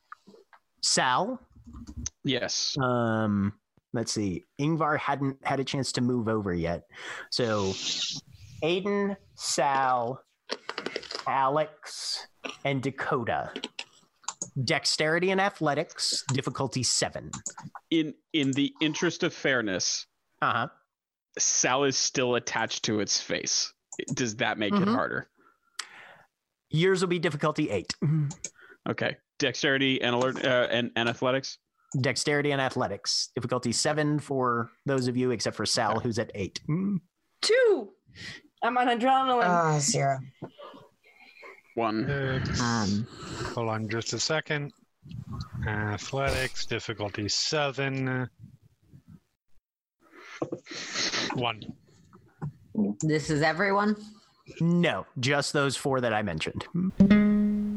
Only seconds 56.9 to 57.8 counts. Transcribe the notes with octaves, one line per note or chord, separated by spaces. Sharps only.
G3
G#3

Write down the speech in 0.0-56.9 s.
sal Yes. um let's see Yngvar hadn't had a chance to move over yet so aiden sal alex and dakota dexterity and athletics difficulty seven In in the interest of fairness, uh-huh Sal is still attached to its face. Does that make it Mhm. harder? Yours will be difficulty eight Okay. Dexterity and alert uh, and, and athletics. dexterity and athletics difficulty seven for those of you except for sal who's at eight Two. I'm on adrenaline. Ah, zero. One. Um, Hold on just a second. Athletics, difficulty seven. One. this is everyone. No, just those four that I mentioned.